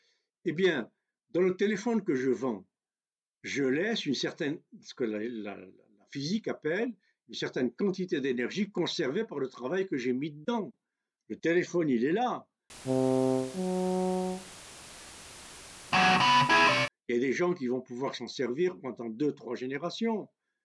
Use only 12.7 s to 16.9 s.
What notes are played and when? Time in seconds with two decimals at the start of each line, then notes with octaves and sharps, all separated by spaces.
12.87 C3
13.56 F#3
15.93 E2 F#3
16.20 C#3 B3
16.49 E4 G#4
16.67 C4 D5